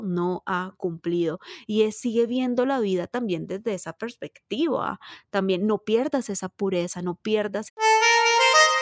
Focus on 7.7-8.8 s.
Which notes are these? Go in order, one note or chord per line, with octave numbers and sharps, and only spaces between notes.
A4
A#4
A#4
C5
D#5